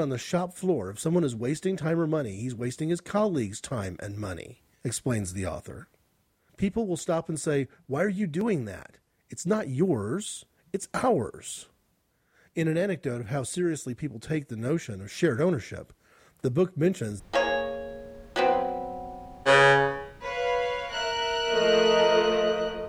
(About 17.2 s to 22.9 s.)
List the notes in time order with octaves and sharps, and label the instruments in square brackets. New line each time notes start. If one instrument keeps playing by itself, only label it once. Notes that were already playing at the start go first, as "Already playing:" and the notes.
[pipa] A#3 G#4 C#5
F#3 B3 C4
[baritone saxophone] C#3 [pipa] B4
[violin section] B4 C#5 F5
A#4 E5 F#6
[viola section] F3 A3 D#5